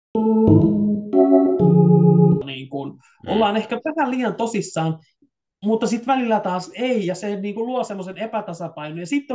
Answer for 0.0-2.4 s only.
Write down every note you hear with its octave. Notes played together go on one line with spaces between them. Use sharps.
A3 A4
G#2 D#3 E3 D#4 E4
G#3
C#4 F#4 E5
D3 F3 G#4